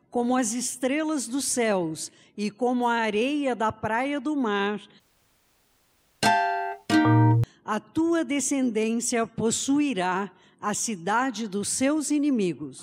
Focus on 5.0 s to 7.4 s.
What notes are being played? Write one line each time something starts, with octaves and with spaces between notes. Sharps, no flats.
G4 F5 A5
A#3 D#4 G4
A#2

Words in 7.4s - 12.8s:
a tua descendência possuirá a cidade dos seus inimigos.